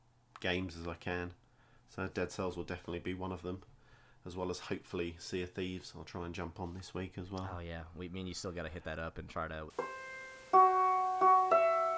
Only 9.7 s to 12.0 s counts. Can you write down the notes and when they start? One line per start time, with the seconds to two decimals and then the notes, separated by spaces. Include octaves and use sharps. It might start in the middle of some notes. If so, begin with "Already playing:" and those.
9.79 C5
10.53 F#4
11.21 F#4
11.51 E5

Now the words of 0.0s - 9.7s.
games as I can. So Dead Cells will definitely be one of them, as well as hopefully Sea of Thieves. I'll try and jump on this week as well. Oh yeah, we mean you still got to hit that up and try to.